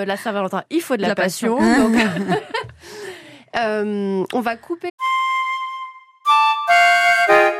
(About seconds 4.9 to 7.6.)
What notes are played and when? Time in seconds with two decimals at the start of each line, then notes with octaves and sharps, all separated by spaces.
5.00 C6
6.26 A5 D6
6.66 F5 C#6 F#6 G6
7.27 F4 G#4 D#5 G5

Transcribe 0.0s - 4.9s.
la Saint-Valentin, il faut de la, La passion. passion. Donc, euh, on va couper